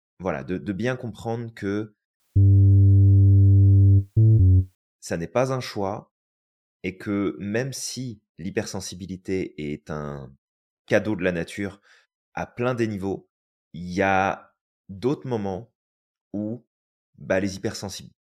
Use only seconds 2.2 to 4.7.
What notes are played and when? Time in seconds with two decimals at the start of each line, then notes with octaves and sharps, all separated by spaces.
2.36 G2
4.16 A2
4.39 F#2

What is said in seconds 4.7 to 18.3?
ça n'est pas un choix et que même si l'hypersensibilité est un cadeau de la nature à plein des niveaux, il y a d'autres moments où bah, les hypersensibles